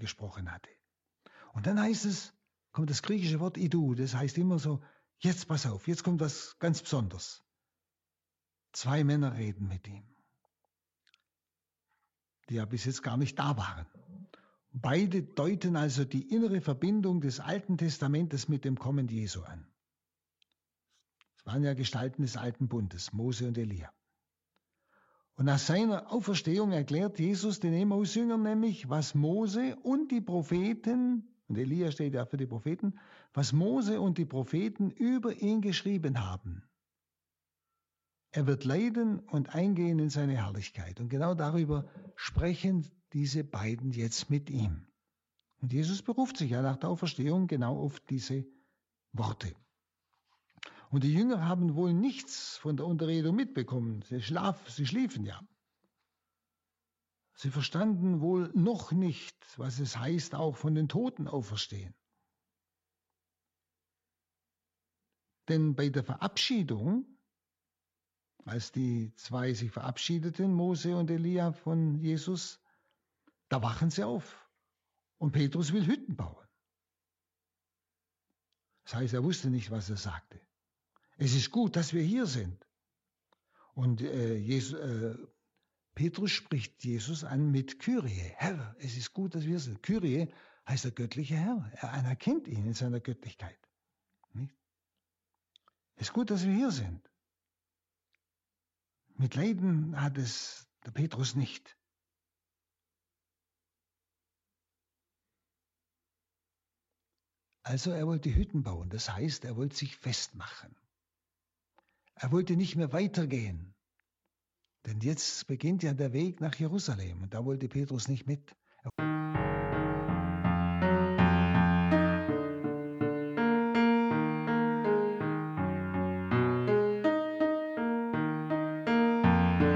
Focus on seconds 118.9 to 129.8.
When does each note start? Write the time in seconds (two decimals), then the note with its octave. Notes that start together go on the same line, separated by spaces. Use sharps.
118.98 D#3
119.35 F#1
119.72 D#3
120.08 F2
120.44 F2
120.82 F#3
121.18 F2
121.54 F2
121.91 D#4
122.28 D3
122.64 D3
123.01 D3
123.37 A#3
123.75 A#3
124.11 D#3
124.47 A#3
124.84 G#3
125.20 D#3
125.57 F#2
125.94 F#2
126.31 B2
126.67 G#3
127.04 D#4
127.40 D#4
127.77 A#3
128.13 D#3
128.50 D#4
128.87 A#3
129.24 F2
129.60 D3